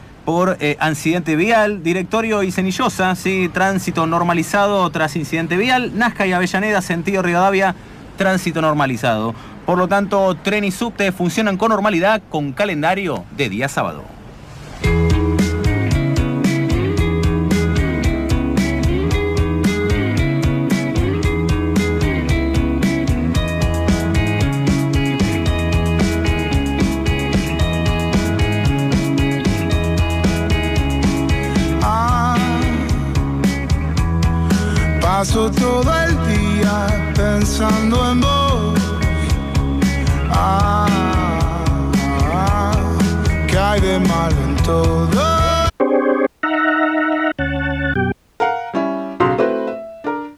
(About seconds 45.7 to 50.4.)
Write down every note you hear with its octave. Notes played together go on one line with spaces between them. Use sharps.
C4 D4 G4 G#4 C5 C#5
D#4 E5 F#5 A#5
D2 C#4 F#5 A5
F#2 B2 G4 G5
A#4 F5 F#5
G3 C#4 E4
B1 C#3 F#3 F#4 F5 C6
A3 C4 E4 F#4 B4
E5
D4 A#4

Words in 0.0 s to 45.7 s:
por eh, accidente vial, directorio y cenillosa, sí, tránsito normalizado tras incidente vial, Nazca y Avellaneda, sentido Rivadavia, tránsito normalizado. Por lo tanto, tren y subte funcionan con normalidad con calendario de día sábado. Todo el día pensando en vos. Ah, ¿qué hay de malo en todo